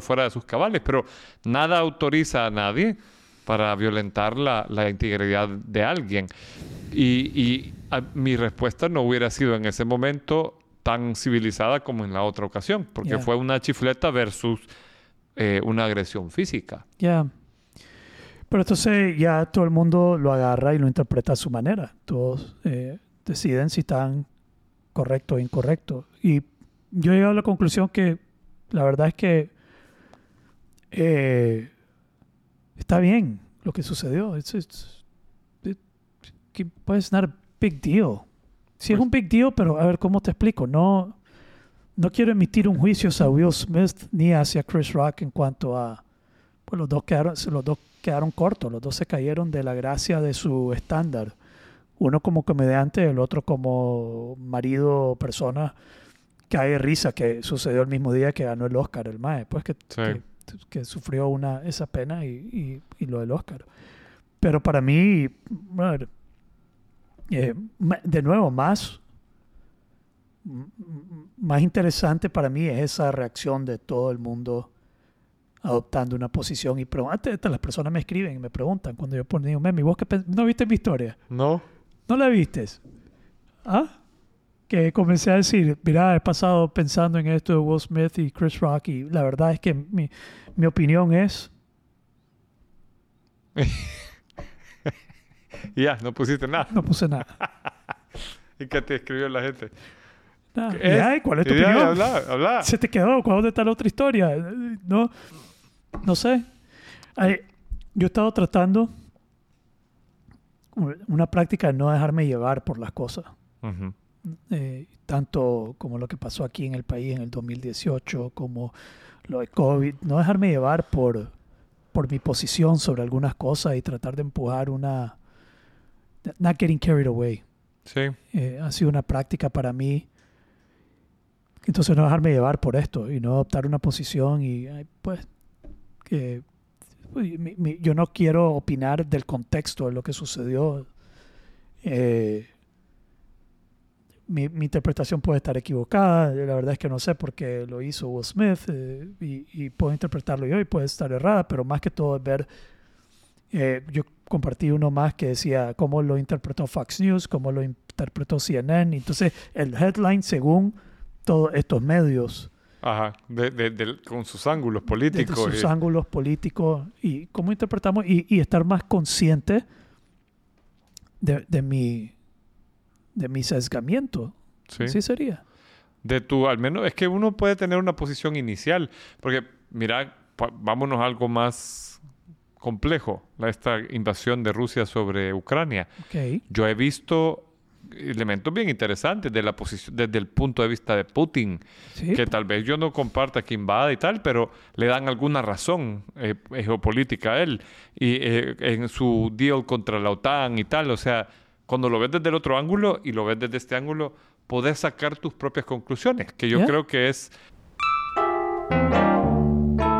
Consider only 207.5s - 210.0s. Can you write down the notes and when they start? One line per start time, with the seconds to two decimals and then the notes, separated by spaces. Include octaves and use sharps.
207.80 D6 E6
208.16 F4 G4 G#4 E5
208.70 E2 C4
208.91 G3 A#3 C#4 D#4 F4 G4
209.23 D2
209.78 A3 E4 A4